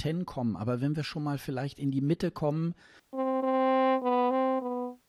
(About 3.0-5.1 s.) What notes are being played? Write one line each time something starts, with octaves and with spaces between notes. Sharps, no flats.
C4
C4
B3
C4
B3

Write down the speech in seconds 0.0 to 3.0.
Ten kommen, aber wenn wir schon mal vielleicht in die Mitte kommen,